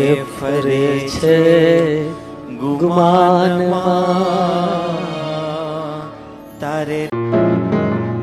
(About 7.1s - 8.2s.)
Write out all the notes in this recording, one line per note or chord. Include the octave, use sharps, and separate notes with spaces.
A#2
F3 G#3 C#4 E4
F#2
D#3 G#3
A#2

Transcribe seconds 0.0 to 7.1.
ફરે છે ગુમાનમાં. તારે